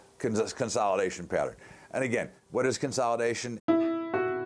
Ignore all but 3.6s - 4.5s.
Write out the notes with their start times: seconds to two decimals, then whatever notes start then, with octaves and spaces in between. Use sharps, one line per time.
3.68 E4
4.14 F#4